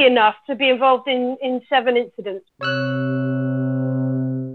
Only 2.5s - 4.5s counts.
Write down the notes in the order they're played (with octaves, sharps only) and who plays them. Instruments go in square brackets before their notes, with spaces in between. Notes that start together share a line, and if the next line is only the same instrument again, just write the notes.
[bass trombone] C3 [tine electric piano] C#5 E6 F#6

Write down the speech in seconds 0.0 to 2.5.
enough to be involved in in seven incidents,